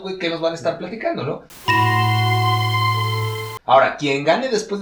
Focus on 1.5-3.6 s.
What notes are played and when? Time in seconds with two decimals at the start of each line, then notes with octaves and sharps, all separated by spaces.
1.68 A2 F#4 B5 C6 A#6 E7
2.95 A4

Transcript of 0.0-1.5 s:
güey, ¿qué nos van a estar platicando, no?